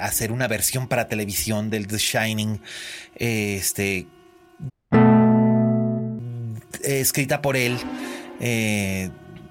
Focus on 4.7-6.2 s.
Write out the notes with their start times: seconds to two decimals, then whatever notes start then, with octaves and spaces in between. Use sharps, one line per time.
4.93 B2 A3